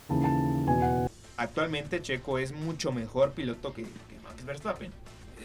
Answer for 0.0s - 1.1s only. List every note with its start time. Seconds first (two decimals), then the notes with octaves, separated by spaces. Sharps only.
0.09 D#2 C#3 E3 A5
0.24 A5
0.67 E2 B2 G#5
0.82 F#5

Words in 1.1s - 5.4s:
actualmente Checo es mucho mejor piloto que, que Max Verstappen.